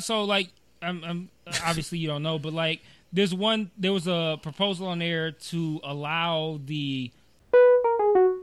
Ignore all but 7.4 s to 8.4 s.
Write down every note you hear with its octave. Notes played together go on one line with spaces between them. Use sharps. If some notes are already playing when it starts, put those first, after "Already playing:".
B4
A#4
G#4
F#4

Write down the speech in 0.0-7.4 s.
So like, I'm, I'm obviously you don't know, but like, there's one. There was a proposal on there to allow the